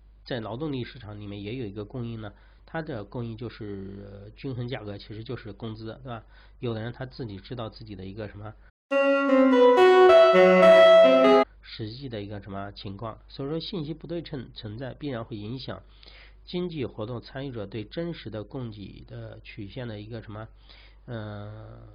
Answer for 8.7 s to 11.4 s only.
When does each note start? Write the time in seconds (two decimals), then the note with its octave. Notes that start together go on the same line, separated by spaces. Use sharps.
8.92 C#4
9.29 C4
9.52 B4
9.77 F#4
10.09 E5
10.34 F#3
10.62 E5
11.04 C4
11.25 G#4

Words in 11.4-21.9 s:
实际的一个什么情况，所以说信息不对称存在，必然会影响。经济活动参与者对真实的供给的曲线的一个什么呃